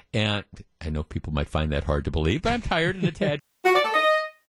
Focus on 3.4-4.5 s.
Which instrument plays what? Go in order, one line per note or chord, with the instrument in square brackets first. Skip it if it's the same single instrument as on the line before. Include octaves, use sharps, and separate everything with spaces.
[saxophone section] F#4
D5
A4
D#5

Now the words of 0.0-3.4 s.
and I know people might find that hard to believe, but I'm tired and a tad